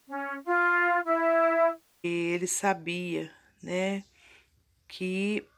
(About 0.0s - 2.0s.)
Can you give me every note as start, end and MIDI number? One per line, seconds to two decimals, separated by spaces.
0.08 0.34 61
0.46 0.98 65
1.05 1.69 64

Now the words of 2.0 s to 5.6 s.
ele sabia, né, que